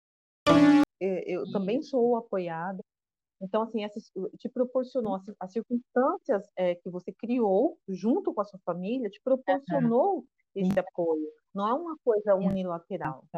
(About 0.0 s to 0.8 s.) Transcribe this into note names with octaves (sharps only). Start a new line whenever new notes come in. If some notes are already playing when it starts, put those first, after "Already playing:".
E3 C#4 D4 D5